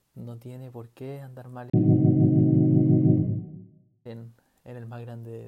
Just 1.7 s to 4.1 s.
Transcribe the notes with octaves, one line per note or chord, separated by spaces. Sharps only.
A2 C3 D#3 F#3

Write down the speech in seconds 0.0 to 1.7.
no tiene por qué andar mal